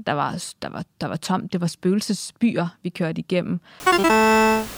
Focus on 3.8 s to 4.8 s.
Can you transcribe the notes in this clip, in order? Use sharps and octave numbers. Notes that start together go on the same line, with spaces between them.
F#4
F4
G3
E4
A3